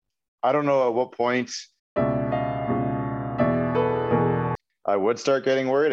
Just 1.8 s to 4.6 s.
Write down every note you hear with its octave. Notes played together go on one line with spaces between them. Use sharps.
C#2 B2 D5 E5
D#5 F5
C#2 B2
E2 B2 D5 E5
A4 B4
E2 B2 G#4 A#4